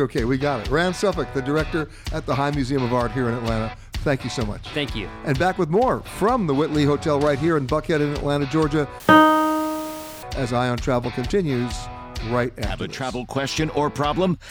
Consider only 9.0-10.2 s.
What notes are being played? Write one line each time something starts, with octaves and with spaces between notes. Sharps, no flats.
D#4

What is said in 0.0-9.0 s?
Okay, we got it. Rand Suffolk, the director at the High Museum of Art here in Atlanta. Thank you so much. Thank you. And back with more from the Whitley Hotel right here in Buckhead in Atlanta, Georgia,